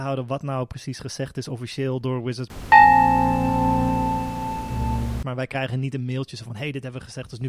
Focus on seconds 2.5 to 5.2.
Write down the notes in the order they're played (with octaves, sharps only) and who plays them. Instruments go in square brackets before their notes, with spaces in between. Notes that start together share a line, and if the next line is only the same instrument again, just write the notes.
[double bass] A#1 C4 [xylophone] G#5 A#6 [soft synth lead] A5
[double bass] C2 A#2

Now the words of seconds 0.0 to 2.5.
houden wat nou precies gezegd is officieel door Wizards.